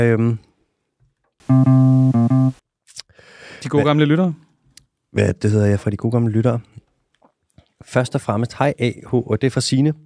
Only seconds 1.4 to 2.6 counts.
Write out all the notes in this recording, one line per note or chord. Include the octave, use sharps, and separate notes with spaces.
C3
C3
A#2
C3